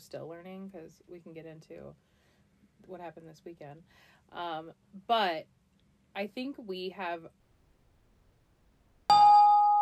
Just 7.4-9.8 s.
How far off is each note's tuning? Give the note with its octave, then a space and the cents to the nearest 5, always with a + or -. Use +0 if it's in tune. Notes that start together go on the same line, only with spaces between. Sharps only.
G#5 -5 D#6 +0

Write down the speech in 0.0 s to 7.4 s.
still learning because we can get into what happened this weekend. Um, but I think we have